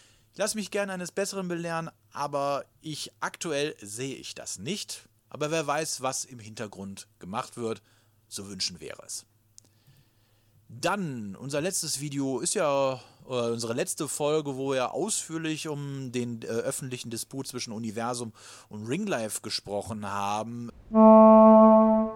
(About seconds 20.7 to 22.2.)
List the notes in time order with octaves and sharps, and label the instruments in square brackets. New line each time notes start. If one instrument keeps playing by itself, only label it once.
[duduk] A3